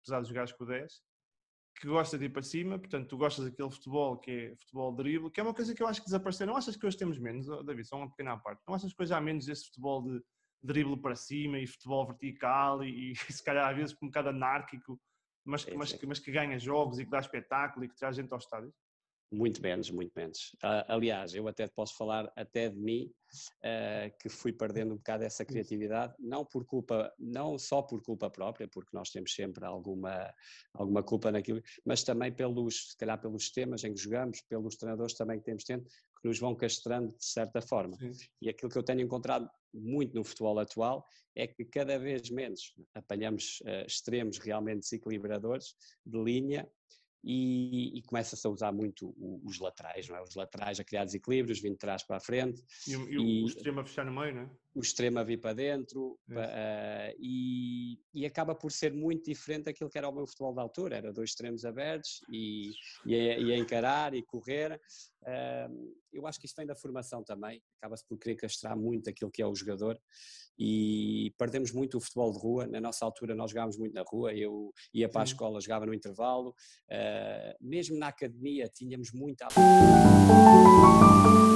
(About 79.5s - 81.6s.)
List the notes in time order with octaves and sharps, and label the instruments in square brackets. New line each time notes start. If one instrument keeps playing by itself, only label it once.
[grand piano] F#3 G5
A1
F#5
G2
A3 G5
A5
F#3
B5
A1
C#6
G2 D6
A3 D6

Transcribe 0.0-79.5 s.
apesar de jogares com o 10, que gosta de ir para cima, portanto tu gostas daquele futebol que é futebol drible, que é uma coisa que eu acho que desapareceu. Não achas que hoje temos menos, David, só uma pequena parte, não achas que hoje há menos desse futebol de drible para cima e futebol vertical e, e se calhar às vezes um bocado anárquico, mas, mas, mas que ganha jogos e que dá espetáculo e que traz gente aos estádios? Muito menos, muito menos. Uh, aliás, eu até posso falar até de mim, uh, que fui perdendo um bocado essa criatividade, não por culpa, não só por culpa própria, porque nós temos sempre alguma, alguma culpa naquilo, mas também pelos, se calhar pelos sistemas em que jogamos, pelos treinadores também que temos tendo, que nos vão castrando de certa forma. Sim. E aquilo que eu tenho encontrado muito no futebol atual é que cada vez menos apanhamos uh, extremos realmente desequilibradores de linha e, e começa-se a usar muito os laterais, não é? Os laterais a criar desequilíbrios, vindo de trás para a frente. E, e, o extremo a fechar no meio, não é? O extremo a vir para dentro uh, e, e, acaba por ser muito diferente daquilo que era o meu futebol da altura. Era dois extremos abertos e, e, a, e a encarar e correr. Uh, eu acho que isto vem da formação também, acaba-se por querer castrar muito aquilo que é o jogador e perdemos muito o futebol de rua. Na nossa altura nós jogávamos muito na rua, eu ia para a escola, jogava no intervalo, uh, mesmo na academia tínhamos muita,